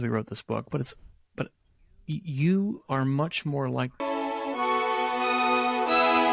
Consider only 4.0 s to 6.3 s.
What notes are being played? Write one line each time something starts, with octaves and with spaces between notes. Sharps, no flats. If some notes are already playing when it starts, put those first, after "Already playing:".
Already playing: C#4 E4 A4
B3 F#4 A4 C#6
D#6
B3 E4 G#4 E6